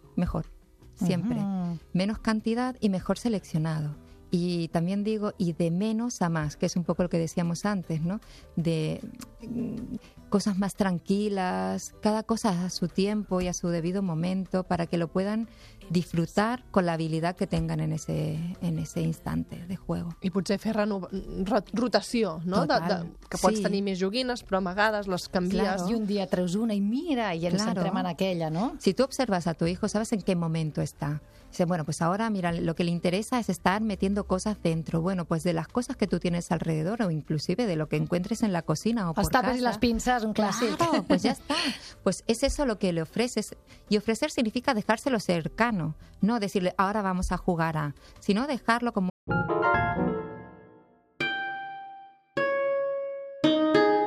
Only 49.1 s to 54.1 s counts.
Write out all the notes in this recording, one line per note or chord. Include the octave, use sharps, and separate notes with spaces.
A1 B2 D#3 F3 G#5 F6
E4 F4 G#4 A4 D#5
F#4 D5 F5 A#5 C6 F6
G#1 D2 A#2 F5 A5 G#6
E3 F#3 B3 D#4
A4
G5
C#5
D#4
G#4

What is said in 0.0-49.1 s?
mejor. Siempre. Menos cantidad y mejor seleccionado. Y también digo, y de menos a más, que es un poco lo que decíamos antes, ¿no? De cosas más tranquilas, cada cosa a su tiempo y a su debido momento, para que lo puedan disfrutar con la habilidad que tengan en ese, en ese instante de juego. I potser fer rotació, no? De, Total. de, que pots Sí. tenir més joguines, però a vegades les canvies. Claro. I un dia treus una i mira, i ens Claro. centrem en aquella, no? Si tú observas a tu hijo, sabes en qué momento está. Dice, bueno, pues ahora, mira, lo que le interesa es estar metiendo cosas dentro. Bueno, pues de las cosas que tú tienes alrededor o inclusive de lo que encuentres en la cocina o por tapes casa. i les pinces, Claro, pues ya está. Pues es eso lo que le ofreces. Y ofrecer significa dejárselo cercano, no decirle, ahora vamos a jugar a, sino dejarlo como